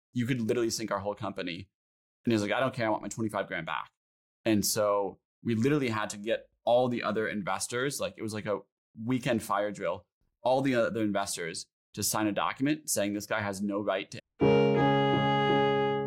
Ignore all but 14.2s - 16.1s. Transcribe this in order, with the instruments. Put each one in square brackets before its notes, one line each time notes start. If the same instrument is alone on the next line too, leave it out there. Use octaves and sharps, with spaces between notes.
[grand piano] C#3 G#3 C#4 [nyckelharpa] A#4
[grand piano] C#3 G#3 C#4 [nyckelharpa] G#4
[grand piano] C#3 G#3 C#4
C#3 G#3 C#4